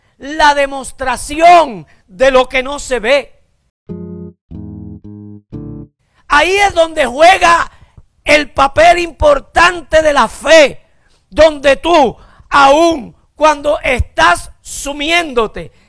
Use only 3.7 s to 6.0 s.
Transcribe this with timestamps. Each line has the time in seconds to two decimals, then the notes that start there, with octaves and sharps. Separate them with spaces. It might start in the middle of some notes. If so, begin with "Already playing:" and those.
3.89 F#2 F3 G#3
4.51 E2 G#2
5.04 G#2
5.52 A#1 A2 D3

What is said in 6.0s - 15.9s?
Ahí es donde juega el papel importante de la fe, donde tú, aún cuando estás sumiéndote